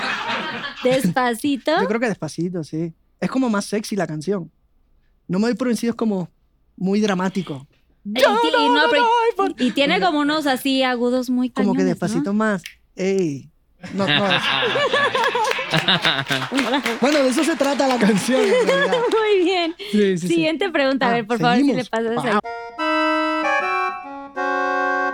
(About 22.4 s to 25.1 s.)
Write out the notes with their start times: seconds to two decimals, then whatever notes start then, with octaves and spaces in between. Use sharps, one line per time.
22.44 A#4 F5
22.79 D#4 B5 E6
23.43 C#5 D5 G5 G#5
23.61 F#4 G5 E6
24.04 C#4
24.36 C#4 F#4 C5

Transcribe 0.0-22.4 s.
Despacito. Yo creo que despacito, sí. Es como más sexy la canción. No me doy por vencido, es como muy dramático. Y, ti- y no, pero- y tiene como unos así agudos muy Como que despacito ¿no? más. Ey. No, no. bueno, de eso se trata la canción. Muy bien. Sí, sí, sí. Siguiente pregunta, a ver, por favor, si le pasas a.